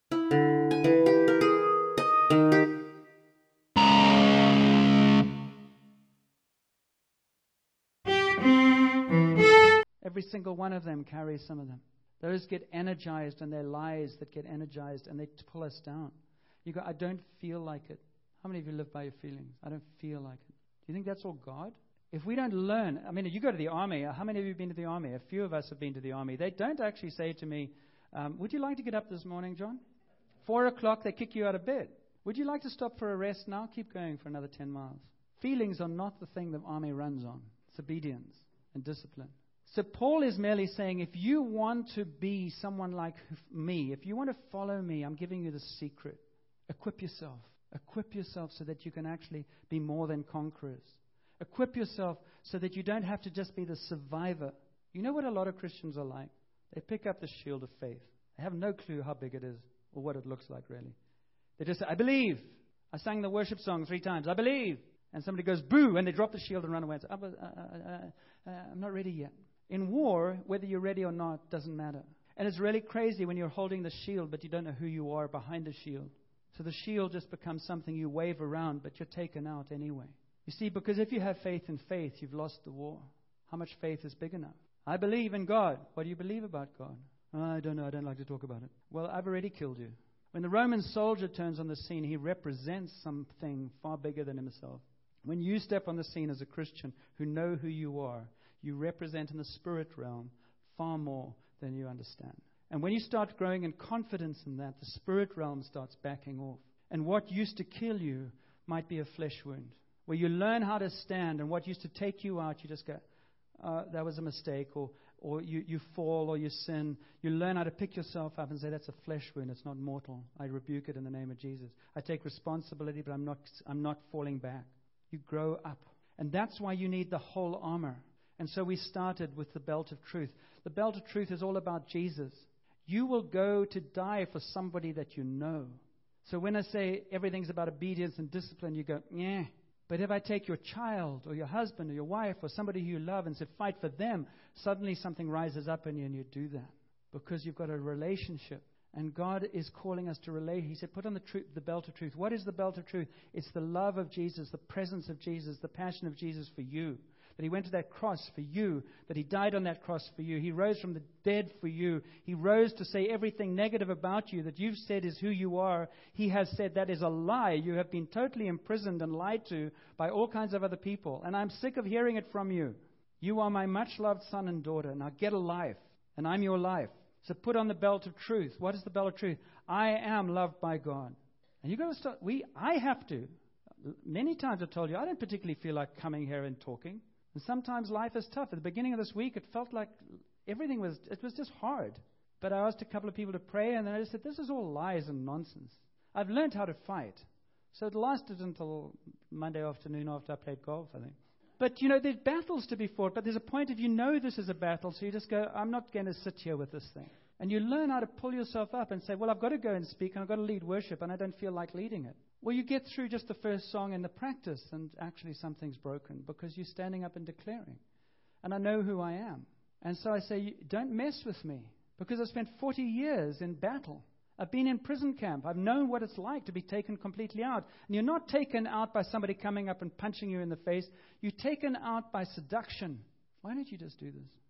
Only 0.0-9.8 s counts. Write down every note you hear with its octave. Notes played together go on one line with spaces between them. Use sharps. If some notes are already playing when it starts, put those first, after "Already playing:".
E4
D3
G#5
E3
G4
A#4
G#4
D#5
D#3
G4
C#2 A#5
G4
C4
E3
A4